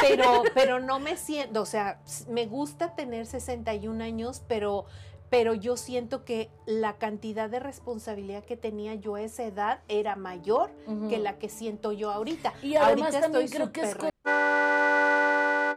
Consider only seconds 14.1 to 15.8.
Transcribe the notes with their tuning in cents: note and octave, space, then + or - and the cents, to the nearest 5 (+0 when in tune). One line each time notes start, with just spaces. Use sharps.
D4 -10 G4 +0 B4 -5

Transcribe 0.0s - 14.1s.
pero, pero no me siento, o sea, me gusta tener 61 años, pero, pero yo siento que la cantidad de responsabilidad que tenía yo a esa edad era mayor que la que siento yo ahorita. Y además Ahorita también creo que es relax.